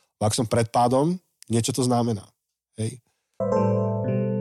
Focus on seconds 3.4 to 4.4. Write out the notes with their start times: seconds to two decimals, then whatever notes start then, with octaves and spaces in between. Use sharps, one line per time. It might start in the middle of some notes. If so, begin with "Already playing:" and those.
Already playing: A2 G3 B4 C5 D5 E5
3.52 A2 G3 A4 C5
4.04 B2 G3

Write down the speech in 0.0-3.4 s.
Ak som pred pádom, niečo to znamená. Hej?